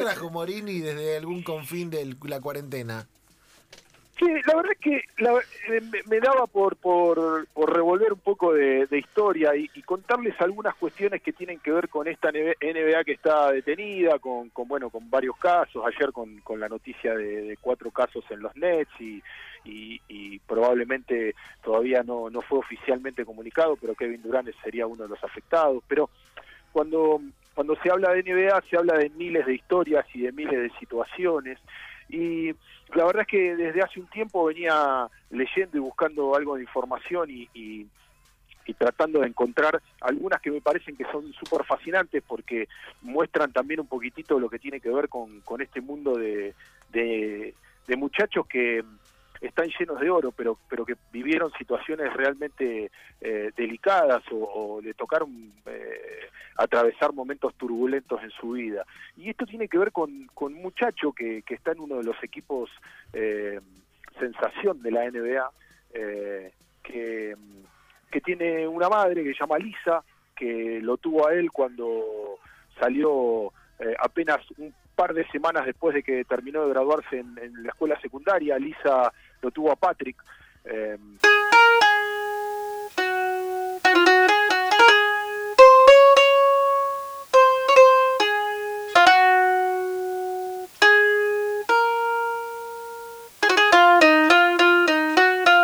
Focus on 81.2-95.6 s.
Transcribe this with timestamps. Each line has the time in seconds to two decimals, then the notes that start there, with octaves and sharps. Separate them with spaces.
81.24 G#4
81.52 A#4
81.81 G#4
82.98 F#4
83.85 F#4
83.95 F4
84.06 F#4
84.28 G#4
84.50 F#4
84.71 G#4
84.79 A#4
84.88 G#4
85.59 C5
85.87 C#5
86.17 C#5
87.34 C5
87.68 C#5
87.76 C5
88.20 G#4
88.95 F4
89.07 F#4
90.82 G#4
91.69 A#4
93.43 G#4
93.49 F#4
93.57 G#4
93.72 F4
94.01 D#4
94.30 F4
94.59 F4
94.88 D#4
95.17 F#4
95.46 F4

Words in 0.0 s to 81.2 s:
trajo Morini desde algún confín de la cuarentena? Sí, la verdad es que la- eh, me, daba por, por, por revolver un poco de, historia y, y contarles algunas cuestiones que tienen que ver con esta NBA que está detenida, con, con bueno, con varios casos. Ayer con, con la noticia de, cuatro casos en los Nets y probablemente todavía no, no fue oficialmente comunicado, pero Kevin Durant sería uno de los afectados. Pero cuando cuando se habla de NBA se habla de miles de historias y de miles de situaciones y la verdad es que desde hace un tiempo venía leyendo y buscando algo de información y, y, tratando de encontrar algunas que me parecen que son súper fascinantes porque muestran también un poquitito lo que tiene que ver con, con este mundo de, de muchachos que están llenos de oro, pero, pero que vivieron situaciones realmente eh, delicadas o, le tocaron eh, atravesar momentos turbulentos en su vida. Y esto tiene que ver con, con un muchacho que, que está en uno de los equipos eh, sensación de la NBA, eh, que, que tiene una madre que se llama Lisa, que lo tuvo a él cuando salió apenas un par de semanas después de que terminó de graduarse en la escuela secundaria. Lisa lo tuvo a Patrick. Eh,